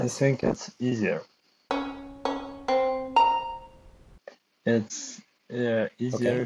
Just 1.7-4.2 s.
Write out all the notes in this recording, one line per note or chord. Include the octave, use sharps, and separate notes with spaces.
C#4
C#4
C4
A#5